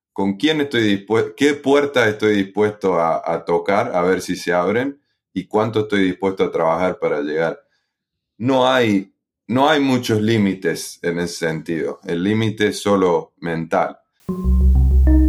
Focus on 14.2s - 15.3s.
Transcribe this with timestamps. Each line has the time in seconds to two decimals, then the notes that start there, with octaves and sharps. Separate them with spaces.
14.29 F#3
14.44 C2
14.61 C2
14.75 C3
14.91 C2
15.07 D#4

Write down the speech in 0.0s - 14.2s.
¿Con quién estoy dispuesto? ¿Qué puertas estoy dispuesto a tocar? A ver si se abren y cuánto estoy dispuesto a trabajar para llegar. No hay, no hay muchos límites en ese sentido. El límite es solo mental